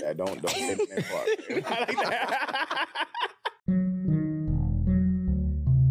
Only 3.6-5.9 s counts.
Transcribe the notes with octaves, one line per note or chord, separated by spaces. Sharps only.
F#3
D#3
E1
F#3
D2
C3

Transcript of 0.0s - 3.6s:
That don't don't say the next part. I like that.